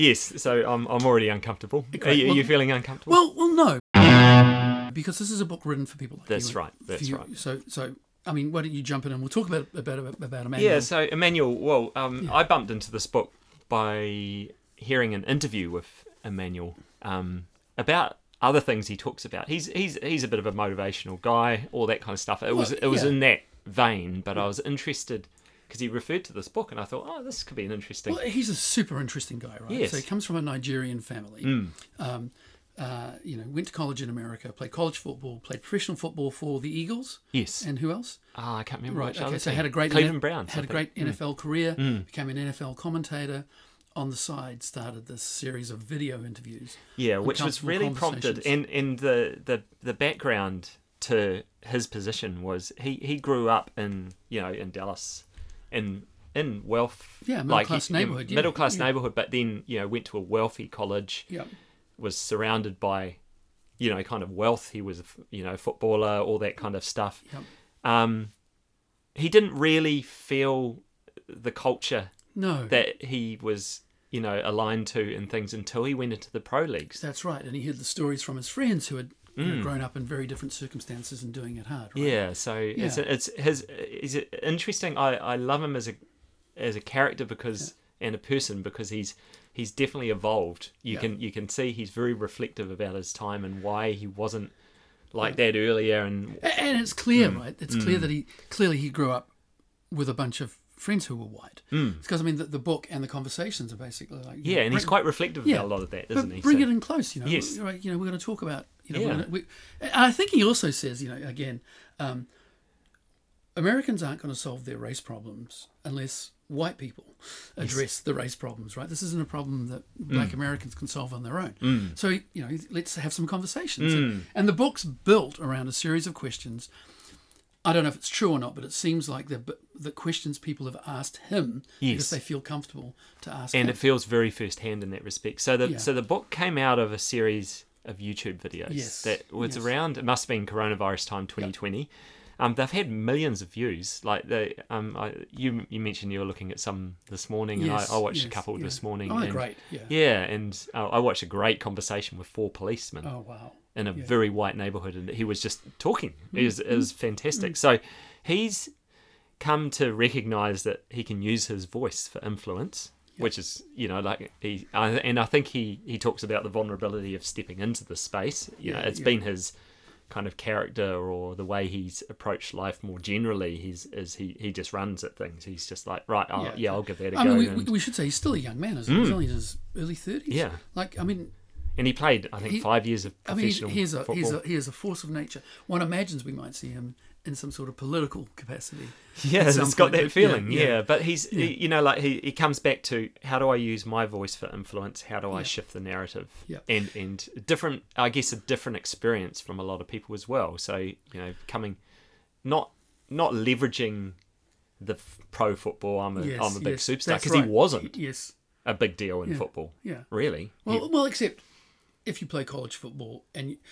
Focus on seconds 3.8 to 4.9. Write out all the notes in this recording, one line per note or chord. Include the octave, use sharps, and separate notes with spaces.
G2
E3
B2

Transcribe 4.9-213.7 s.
because this is a book written for people like That's you. right, that's you. right. So, so I mean, why don't you jump in and we'll talk about about about, Emmanuel. Yeah, so Emmanuel, well, um, I bumped into this book by hearing an interview with Emmanuel um, about other things he talks about. He's he's he's a bit of a motivational guy, all that kind of stuff. It was it was yeah. in that vein, but I was interested because he referred to this book, and I thought, oh, this could be an interesting. Well, he's a super interesting guy, right? Yes. So he comes from a Nigerian family. Mm. Um, uh, you know, went to college in America, played college football, played professional football for the Eagles, yes, and who else? Ah, I can't remember Right. Okay. So had a great Cleveland N- Browns. Had I a great think. Mm. NFL career. Became an NFL commentator. On the side, started this series of video interviews. Yeah, which was really prompted, in and and the the the background to his position was he he grew up in you know in Dallas, in in wealth, Yeah, middle-class he- neighborhood, yeah, middle class yeah. neighborhood, but then you know went to a wealthy college, Yeah. was surrounded by, you know, kind of wealth. He was you know footballer, all that kind of stuff. Yep. Um, he didn't really feel the culture No. that he was you know aligned to and things until he went into the pro leagues. that's right. And he heard the stories from his friends who had Mm. know, grown up in very different circumstances and doing it hard. Right? Yeah, so it's Yeah. it's his is it interesting. I I love him as a as a character because and a person because he's he's definitely evolved. You Yeah. can you can see he's very reflective about his time and why he wasn't like that earlier and And it's clear, Mm. right? It's clear that he clearly he grew up with a bunch of friends who were white. Because I mean, the, the book and the conversations are basically like Mm. yeah, know, and he's quite reflective yeah, about a lot of that, isn't he? Bring So- it in close, you know. Yes. Right, you know, we're going to talk about. You know, Yeah. gonna, we, I think he also says, you know, again, um, Americans aren't going to solve their race problems unless white people address the race problems. Right? This isn't a problem that Black Mm. Americans can solve on their own. So you know, let's have some conversations. And, and the book's built around a series of questions. I don't know if it's true or not, but it seems like the the questions people have asked him Yes. because they feel comfortable to ask and him. it feels very first hand in that respect. So the Yeah. so the book came out of a series of YouTube videos Yes, that was yes. around. It must have been coronavirus time, 2020. Um, they've had millions of views. Like they, um, I, you you mentioned you were looking at some this morning, Yes, and I, I watched a couple yeah. this morning. Oh, and, great, yeah. yeah, and uh, I watched a great conversation with four policemen oh wow. in a Yeah. Mm. very white neighborhood, and he was just talking. It was, it was fantastic. So he's come to recognize that he can use his voice for influence, which is you know like he I, and I think he he talks about the vulnerability of stepping into the space. You know, Yeah, it's yeah. been his kind of character or the way he's approached life more generally. He's is he he just runs at things. He's just like right, oh, yeah, I'll give that a I go. mean, we, and, we should say he's still a young man, isn't he? He's hmm. only in his early thirties. Yeah. Like, I mean, and he played I think he- five years of I mean, he's, professional he's a football. he's a he a force of nature. One imagines we might see him in some sort of political capacity. Yeah, it's got that feeling. yeah, Yeah, yeah. but he's he- you know like he, he comes back to how do I use my voice for influence? How do I Yeah. shift the narrative? Yeah. and and different I guess a different experience from a lot of people as well. So you know coming not not leveraging the f- pro football. I'm a Yes, am a big yes, superstar because right. he wasn't Yes. a big deal in Yeah, football. yeah. really. Well, well, except if you play college football and you,